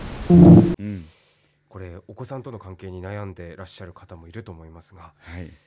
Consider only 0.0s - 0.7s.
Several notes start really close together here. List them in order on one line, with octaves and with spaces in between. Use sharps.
F3 F2 D3 E3 A2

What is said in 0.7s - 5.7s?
うん、これお子さんとの関係に悩んでらっしゃる方もいると思いますが、はい、